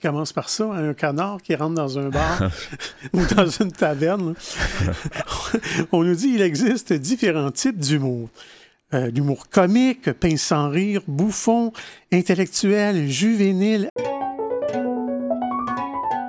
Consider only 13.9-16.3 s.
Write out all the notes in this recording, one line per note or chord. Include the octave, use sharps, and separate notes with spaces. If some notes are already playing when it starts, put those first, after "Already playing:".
D4 B4
C#4 C#5
G5
A4
B4
D5
A3
B3 C#5
B4
A4
C#5
C#5
E5
F#5
C#6
D6
B3 C#6
C#4 B5
B5
A5
B3 G5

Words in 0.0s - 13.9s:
commencent par ça, un canard qui rentre dans un bar ou dans une taverne. On nous dit qu'il existe différents types d'humour euh, l'humour comique, pince sans rire, bouffon, intellectuel, juvénile,